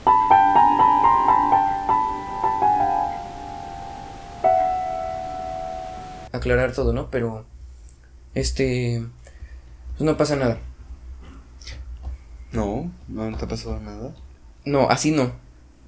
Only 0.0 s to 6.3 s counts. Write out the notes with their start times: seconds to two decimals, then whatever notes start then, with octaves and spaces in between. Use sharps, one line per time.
0.07 A5 B5
0.31 G5 A5
0.55 G#5 A#5
0.79 A5 B5
1.04 A#5 C6
1.28 A5 B5
1.52 G5 A5
1.89 A5 B5
2.44 A5 B5
2.62 F#5 G#5
2.80 F5 G5
4.44 E5 F#5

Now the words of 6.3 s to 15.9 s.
aclarar todo, ¿no? Pero, este, pues no pasa nada. No, no te ha pasado nada. No, así no.